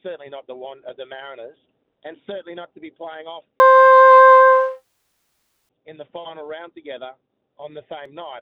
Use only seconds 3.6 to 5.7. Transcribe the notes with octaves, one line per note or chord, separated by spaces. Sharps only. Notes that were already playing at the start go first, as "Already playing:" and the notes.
Already playing: C5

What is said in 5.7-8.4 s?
in the final round together on the same night.